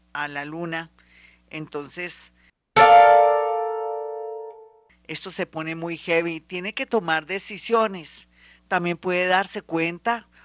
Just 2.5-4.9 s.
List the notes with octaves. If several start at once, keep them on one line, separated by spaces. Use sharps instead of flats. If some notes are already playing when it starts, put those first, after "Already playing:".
A4 A#4 D5 F5